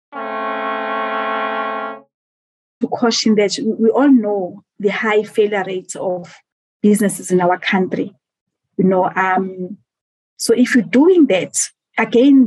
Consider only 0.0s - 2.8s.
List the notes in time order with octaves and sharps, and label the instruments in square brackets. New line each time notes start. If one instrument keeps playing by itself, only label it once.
[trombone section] C#3 A3 C4 C#4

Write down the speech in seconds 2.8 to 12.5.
to caution that we all know the high failure rates of businesses in our country. You know, um, so if you're doing that, again,